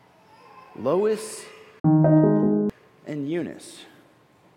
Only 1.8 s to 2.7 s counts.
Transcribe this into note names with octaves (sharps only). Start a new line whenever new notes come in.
D#3
D#4
G#3
G#3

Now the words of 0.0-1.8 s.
Lois